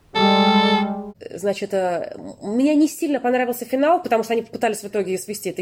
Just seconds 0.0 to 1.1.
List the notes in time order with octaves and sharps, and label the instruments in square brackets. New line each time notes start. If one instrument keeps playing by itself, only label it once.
[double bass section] G3 G#3 [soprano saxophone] A4